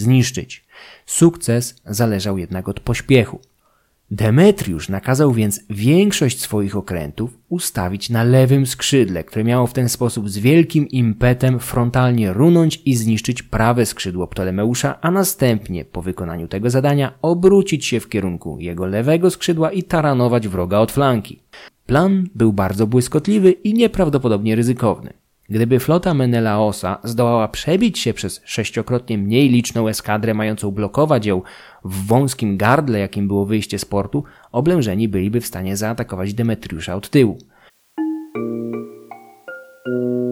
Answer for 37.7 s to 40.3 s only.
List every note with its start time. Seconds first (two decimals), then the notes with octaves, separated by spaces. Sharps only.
37.98 D#4
38.35 A#2 G#4
38.73 G#4
39.11 G5
39.48 C5
39.85 B2 C5